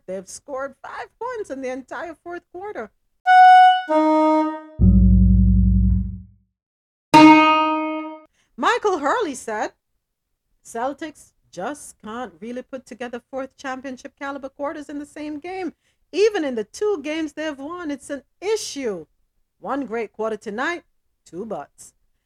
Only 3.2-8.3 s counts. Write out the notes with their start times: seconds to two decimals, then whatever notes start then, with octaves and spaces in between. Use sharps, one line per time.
3.27 F#5
3.90 D#4
4.79 A#1 E2 G#2 F#3 G3
7.14 D#4